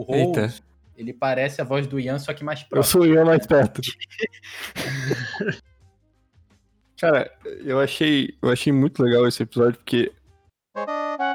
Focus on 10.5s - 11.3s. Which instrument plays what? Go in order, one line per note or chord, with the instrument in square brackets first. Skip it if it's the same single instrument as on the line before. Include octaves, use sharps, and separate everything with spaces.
[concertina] G#3 C5 C#5
D4 D#5
[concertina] C#4 [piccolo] F#5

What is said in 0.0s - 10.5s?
Rose, ele parece a voz do Ian, só que mais próximo. Eu sou o Ian mais perto. Cara, eu achei, eu achei muito legal esse episódio, porque